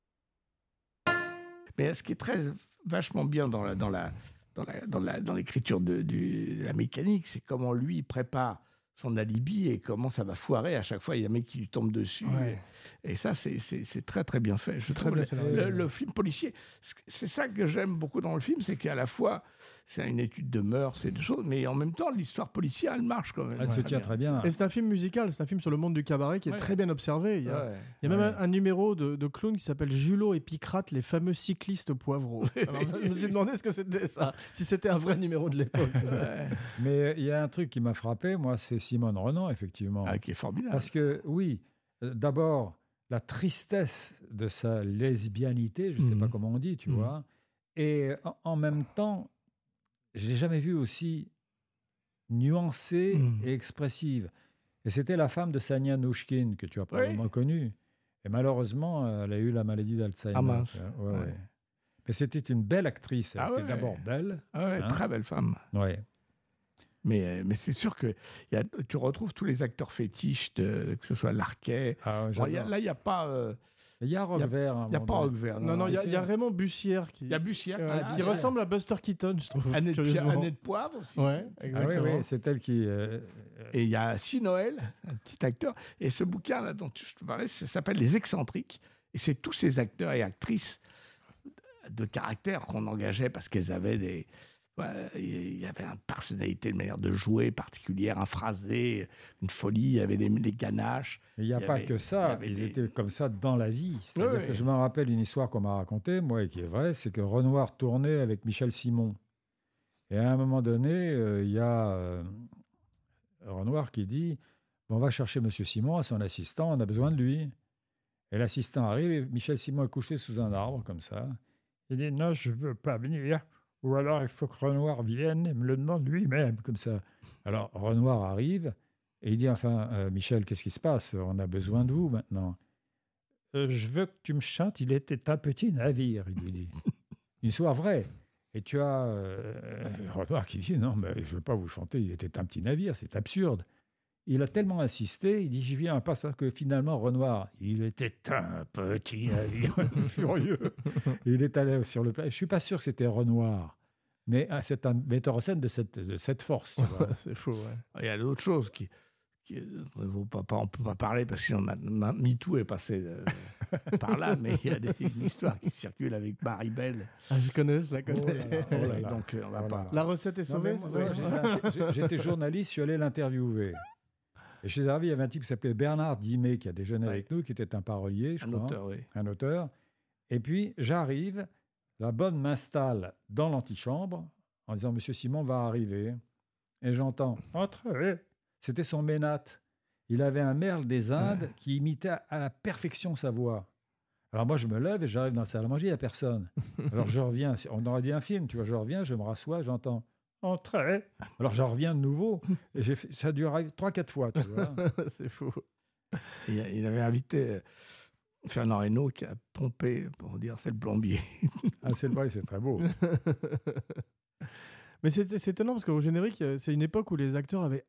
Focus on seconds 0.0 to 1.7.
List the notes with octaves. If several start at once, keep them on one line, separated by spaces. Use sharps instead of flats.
F4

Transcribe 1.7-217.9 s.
Mais ce qui est très vachement bien dans la, dans la, dans la, dans la, dans l'écriture du- de la mécanique, c'est comment lui prépare son alibi et comment ça va foirer à chaque fois. Il y a un mec qui lui tombe dessus. Ouais. Et, et ça, c'est, c'est, c'est très très bien fait. Je très trouve bien le- scénarisé. le, le film policier, c'est ça que j'aime beaucoup dans le film, c'est qu'à la fois c'est une étude de mœurs et de choses, mais en même temps l'histoire policière, elle marche quand même. Elle se tient très bien. Et c'est un film musical, c'est un film sur le monde du cabaret qui est Ouais. très bien observé. Il y a, Ouais. il y a même Ouais. un, un numéro de, de clown qui s'appelle Julot et Picrate, les fameux cyclistes poivreaux. Alors, je me suis demandé ce que c'était ça, si c'était un vrai numéro de l'époque. Ouais. Mais il y a un truc qui m'a frappé, moi, c'est Simone Renan, effectivement. Ah, qui est formidable. Parce que, oui, euh, d'abord, la tristesse de sa lesbianité, je ne sais Mhm. pas comment on dit, tu Mhm. vois, et en, en même temps, je l'ai jamais vue aussi nuancée Mhm. et expressive. Et c'était la femme de Sania Nouchkine, que tu as probablement connue. Et malheureusement, elle a eu la maladie d'Alzheimer. Ah, mince. Ouais, ouais. Ouais. Mais c'était une belle actrice. Elle Ah était d'abord belle. Ah ouais, Hein très belle femme. Ouais. Mais, euh, mais c'est sûr que il y a, tu retrouves tous les acteurs fétiches, de, que ce soit Larquet. Ah, Bon, il y a- j'adore. là, il n'y a pas, euh, Il y a Rock Vert. il y a pas donné. Roquevert. Non, non, il y, a- c'est- il y a Raymond Bussière qui, Il y a Bussière. ouais, Ah, qui ressemble à Buster Keaton, je trouve. Annette. Annette Poivre aussi. Ouais, Ah oui, exactement. oui, c'est elle qui. euh, Et il y a Si Noël, un petit acteur. Et ce bouquin là dont je te parlais, ça s'appelle Les Excentriques. Et c'est tous ces acteurs et actrices de caractère qu'on engageait parce qu'elles avaient des. Il y avait une personnalité, une manière de jouer particulière, un phrasé, une folie, il y avait les, les ganaches. Il n'y a Il pas avait- que il ça, avait ils des- étaient comme ça dans la vie. Oui, oui. que je me rappelle une histoire qu'on m'a racontée, moi, et qui est vraie, c'est que Renoir tournait avec Michel Simon. Et à un moment donné, euh, il y a euh, Renoir qui dit Bon, On va chercher Monsieur Simon à son assistant, on a besoin de lui. Et l'assistant arrive, et Michel Simon est couché sous un arbre, comme ça. Il dit Non, je veux pas venir. Ou alors il faut que Renoir vienne et me le demande lui-même, comme ça. Alors Renoir arrive. Et il dit enfin, euh, Michel, qu'est-ce qui se passe? On a besoin de vous maintenant. Euh, je veux que tu me chantes, il était un petit navire, il lui dit. Une histoire vraie. Et tu as euh, Renoir qui dit, non, mais je ne veux pas vous chanter, il était un petit navire, c'est absurde. Il a tellement insisté, il dit j'y viens pas ça que finalement Renoir, il était un petit navire furieux. il est allé sur le plat. Je suis pas sûr que c'était Renoir, mais ah, c'est un metteur en scène de cette, de cette force. tu vois. c'est faux, ouais. Il y a d'autres choses qui. qui on ne peut pas, on peut pas parler parce que MeToo est passé euh, par là, mais il y a des, une histoire qui circule avec Marie Belle. Ah, je connais, je la connais. Oh là là, oh là donc, euh, on va Oh pas. La recette est sauvée, moi, c'est ouais, ça j'ai- j'ai- J'étais journaliste, je suis allé l'interviewer. Et chez Harvey, il y avait un type qui s'appelait Bernard Dimet, qui a déjeuné Ouais. avec nous, qui était un parolier, je Un crois. auteur, oui. un auteur. Et puis, j'arrive, la bonne m'installe dans l'antichambre en disant Monsieur Simon va arriver. Et j'entends Entrez C'était son ménate. Il avait un merle des Indes qui imitait à- à la perfection sa voix. Alors moi, je me lève et j'arrive dans la salle à manger, il n'y a personne. Alors je reviens, on aurait dit un film, tu vois, je reviens, je me rassois, j'entends Entrez Alors j'en reviens de nouveau, et j'ai fait- ça trois, quatre fois, tu vois. c'est fou. Il avait invité euh, Fernand Reynaud qui a pompé pour dire c'est le plombier. Ah, c'est vrai, c'est très beau. Mais c'est c'est étonnant parce qu'au générique, euh, c'est une époque où les acteurs avaient